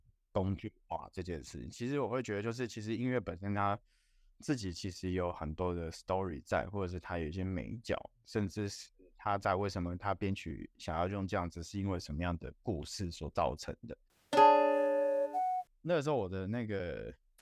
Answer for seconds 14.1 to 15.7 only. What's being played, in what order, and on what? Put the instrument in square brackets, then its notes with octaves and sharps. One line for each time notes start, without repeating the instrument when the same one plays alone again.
[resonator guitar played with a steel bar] D4 G#4 [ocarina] C#5
[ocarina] F#5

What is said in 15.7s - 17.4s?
那个时候我的那个，